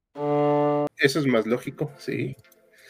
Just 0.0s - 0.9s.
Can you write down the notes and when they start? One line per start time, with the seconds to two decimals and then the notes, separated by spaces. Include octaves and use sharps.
0.18 D3